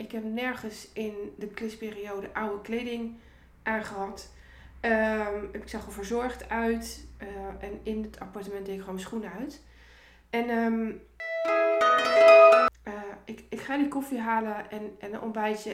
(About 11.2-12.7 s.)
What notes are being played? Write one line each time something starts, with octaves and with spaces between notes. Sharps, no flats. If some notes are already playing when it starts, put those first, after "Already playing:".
Already playing: E5
E4 G#4
B3 D#5
D#5
E5
E4 G#4
D#6
B3 E6